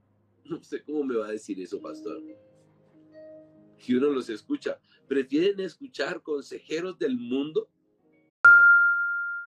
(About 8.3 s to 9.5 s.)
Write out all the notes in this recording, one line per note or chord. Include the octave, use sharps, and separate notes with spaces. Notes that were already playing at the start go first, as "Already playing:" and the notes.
F6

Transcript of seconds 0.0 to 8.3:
No sé cómo me va a decir eso, pastor. Si uno los escucha, prefieren escuchar consejeros del mundo